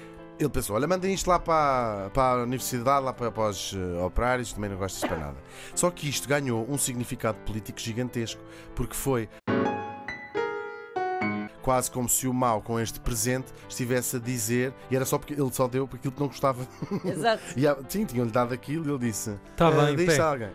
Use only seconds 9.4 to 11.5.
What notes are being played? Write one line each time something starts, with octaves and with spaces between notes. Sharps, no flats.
G2 B2 A3 C#4
G#5
B6
G#4 A#4
F#4
G#2 C#7